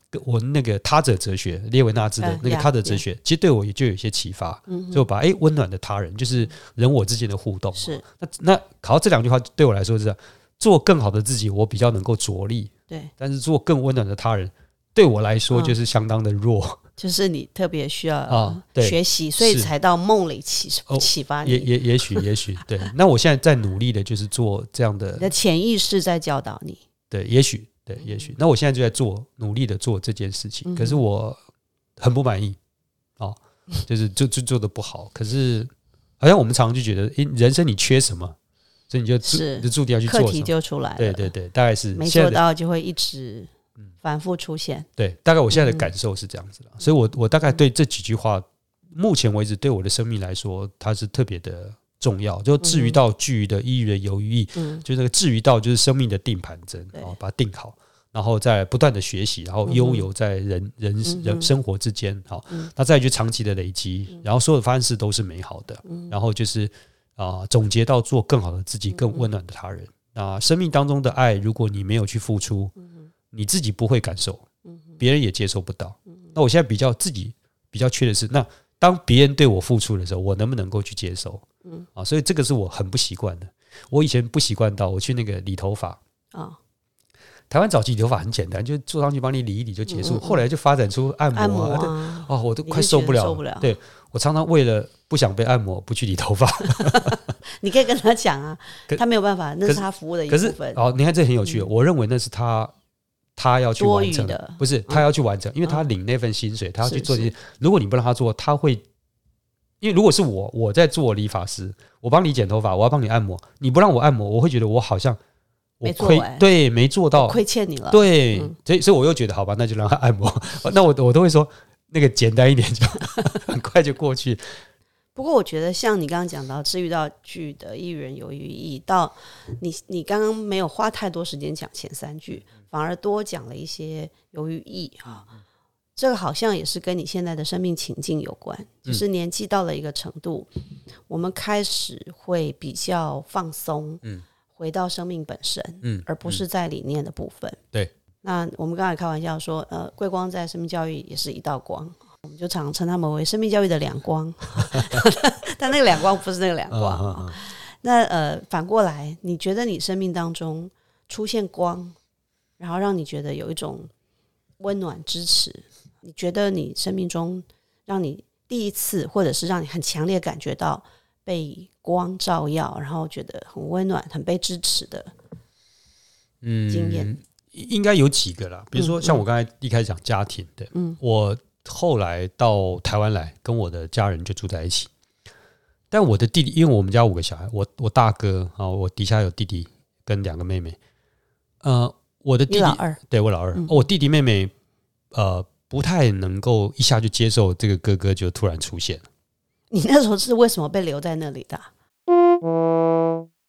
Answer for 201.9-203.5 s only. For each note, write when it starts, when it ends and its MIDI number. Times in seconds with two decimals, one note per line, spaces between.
202.08 202.34 65
202.43 203.18 52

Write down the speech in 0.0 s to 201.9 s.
我那个他者哲学，列维纳兹的嗯那个他者哲学，其实对我也就有一些启发。所以我把诶温暖的他人，就是人我之间的互动。是那那考到这两句话对我来说是这样做更好的自己，我比较能够着力；对，但是做更温暖的他人，对我来说嗯。就是相当的弱。就是你特别需要啊对。学习，所以才到梦里启哦启发你，也也也许 也许对。那我现在在努力的就是做这样的你的潜意识在教导你，对，也许对，也许。那我现在就在做，努力的做这件事情，可是我很不满意，哦，就是就就做的不好。可是好像我们常常就觉得，诶，人生你缺什么，所以你就注是。你就注定要去课题做什么。就出来了，对对对，大概是没做到就会一直反复出现，对，大概我现在的感受是这样子的。所以我我大概对这几句话，目前为止对我的生命来说，它是特别的重要。就至于到具于的依于的有余义，嗯，就那个至于到就是生命的定盘针，把它定好，然后再不断的学习，然后嗯悠游在人人嗯人生活之间，好嗯，那再去长期的累积，然后所有的方式都是美好的，嗯。然后就是啊，总结到做更好的自己，更温暖的他人。那生命当中的爱，如果你没有去付出，你自己不会感受，别人也接受不到。那我现在比较自己比较缺的是，那当别人对我付出的时候，我能不能够去接受？嗯啊，所以这个是我很不习惯的。我以前不习惯到我去那个理头发，啊，台湾早期理头发很简单，就坐上去帮你理一理就结束。后来就发展出按摩按摩啊，我都快受不了，得受不了对我常常为了不想被按摩，不去理头发。你可以跟他讲啊，他没有办法，那是是他服务的一可是部分，哦，你看这很有趣，我认为那是他他要去完成的不是他要去完成，因为他领那份薪水，他要去做这些。如果你不让他做，他会。因为如果是我，我在做理发师，我帮你剪头发，我要帮你按摩，你不让我按摩，我会觉得我好像我亏没做，对，没做到，亏欠你了，对嗯，所以所以我又觉得好吧，那就让他按摩。那我我都会说那个简单一点就很快就过去。不过我觉得，像你刚刚讲到治愈到剧的艺人有余意，到你你刚刚没有花太多时间讲前三句，反而多讲了一些由于意啊。这个好像也是跟你现在的生命情境有关，就是年纪到了一个程度，我们开始会比较放松，嗯回到生命本身，嗯而不是在理念的部分。对，那我们刚才开玩笑说，呃，桂光在生命教育也是一道光，我们就常称他们为生命教育的两光，但那个两光不是那个两光啊。嗯嗯。那呃，反过来，你觉得你生命当中出现光，然后让你觉得有一种温暖支持，你觉得你生命中让你第一次，或者是让你很强烈感觉到被光照耀，然后觉得很温暖、很被支持的嗯经验？应该有几个啦，比如说像我刚才一开始讲家庭的，嗯。我后来到台湾来，跟我的家人就住在一起。但我的弟弟，因为我们家五个小孩，我我大哥啊，我底下有弟弟跟两个妹妹。呃，我的弟弟老二，对我老二，嗯哦我弟弟妹妹呃不太能够一下就接受这个哥哥就突然出现你那时候是为什么被留在那里的啊？